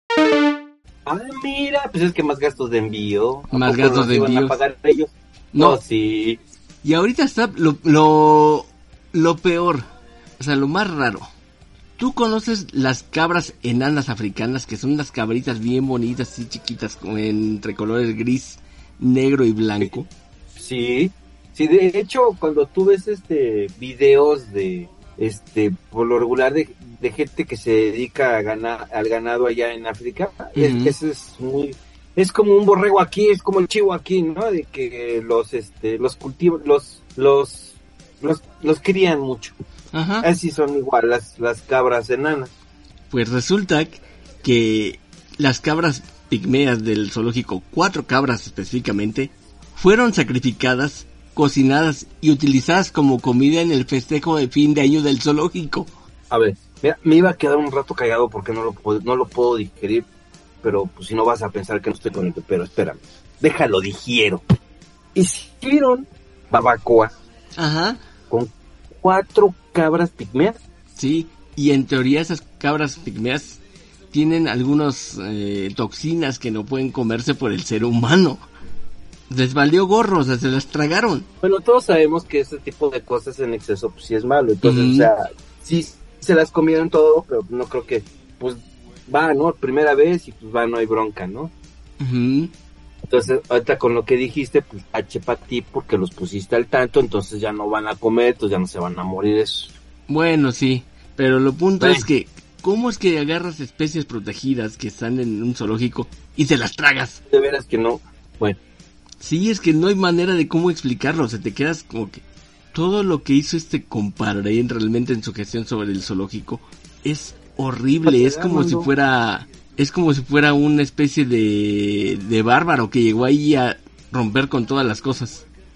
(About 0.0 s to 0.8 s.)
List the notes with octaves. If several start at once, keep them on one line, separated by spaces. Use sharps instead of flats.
A#4
D#4
A4
D4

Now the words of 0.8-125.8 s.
Ah, mira, pues es que más gastos de envío. ¿A Más gastos de envío. a pagar ellos? No. No, sí. Y ahorita está lo, lo, lo peor, o sea, lo más raro. ¿Tú conoces las cabras enanas africanas, que son unas cabritas bien bonitas y chiquitas, con- entre colores gris, negro y blanco? Sí. Sí, de hecho, cuando tú ves este videos de este por lo regular de, de gente que se dedica a ganar al ganado allá en África, es- ese es muy es como un borrego aquí, es como el chivo aquí, ¿no? De que los este los cultivan los los los, los crían mucho. Ajá. Así son igual las las cabras enanas. Pues resulta que las cabras pigmeas del zoológico, cuatro cabras específicamente, fueron sacrificadas, cocinadas y utilizadas como comida en el festejo de fin de año del zoológico. A ver, mira, me iba a quedar un rato callado porque no lo puedo, no lo puedo digerir, pero pues si no vas a pensar que no estoy con el pero espérame, déjalo digiero. Hicieron babacoa Ajá. con cuatro cabras pigmeas. Sí, y en teoría esas cabras pigmeas tienen algunas eh, toxinas que no pueden comerse por el ser humano. Les valió gorro, o sea, se las tragaron. Bueno, todos sabemos que ese tipo de cosas en exceso pues sí es malo. Entonces, Ujú. o sea, sí se las comieron todo, pero no creo que, pues, va, ¿no? Primera vez y pues va, no hay bronca, ¿no? Entonces, ahorita con lo que dijiste, pues, H para ti porque los pusiste al tanto, entonces ya no van a comer, entonces ya no se van a morir eso. Bueno, sí, pero lo punto Bueno. es que, ¿cómo es que agarras especies protegidas que están en un zoológico y se las tragas? De veras que no. Bueno, Sí, es que no hay manera de cómo explicarlo, o sea, te quedas como que todo lo que hizo este compadre realmente en su gestión sobre el zoológico es horrible, es como si fuera es como si fuera una especie de de bárbaro que llegó ahí a romper con todas las cosas.